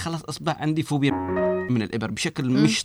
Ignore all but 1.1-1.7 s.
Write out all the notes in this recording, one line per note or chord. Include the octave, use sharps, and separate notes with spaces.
F#2 G#5
F#3
D#5